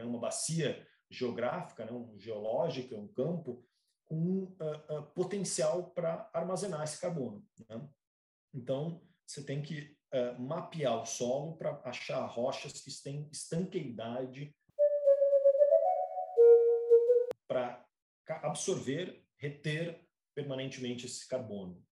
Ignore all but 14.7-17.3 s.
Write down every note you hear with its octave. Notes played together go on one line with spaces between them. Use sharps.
D5
C#5
C#5
C#5
D5
E5
F#5
A#4
A#4
B4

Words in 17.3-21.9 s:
para absorver, reter permanentemente esse carbono.